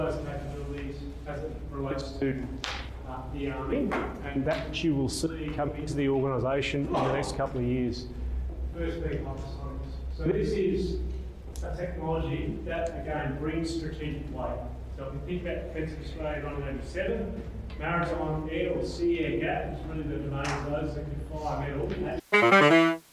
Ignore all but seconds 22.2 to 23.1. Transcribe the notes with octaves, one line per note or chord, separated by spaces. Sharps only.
G#3
A#2
G3
D3
E3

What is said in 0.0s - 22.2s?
those capabilities as it relates to uh, the Army, and that you will see come into the organisation in the next couple of years. First being hypersonics. So this is a technology that, again, brings strategic weight. So if you think about Defence of Australia 187, maritime air or sea air gap is really the domain of those that can fire metal at